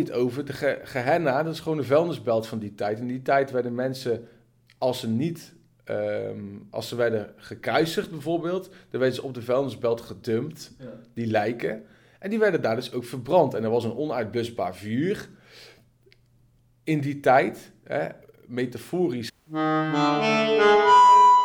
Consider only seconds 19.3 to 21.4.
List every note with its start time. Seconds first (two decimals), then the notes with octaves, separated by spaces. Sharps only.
19.49 D#3
19.88 D3
20.18 A3
20.56 G#3
20.84 B5